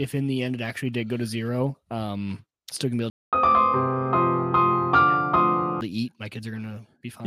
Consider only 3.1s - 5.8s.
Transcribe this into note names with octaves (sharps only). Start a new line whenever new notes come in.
C4 D#6
D6
C6 D#6
C3
F3 C6 D#6
F3 C6 D#6
D3 D6 F6
F3 C6 D#6